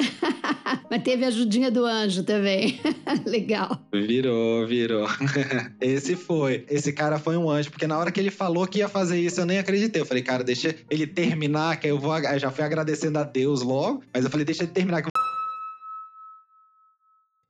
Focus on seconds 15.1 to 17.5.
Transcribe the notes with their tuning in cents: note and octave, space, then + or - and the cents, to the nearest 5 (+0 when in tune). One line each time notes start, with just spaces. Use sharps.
E6 -35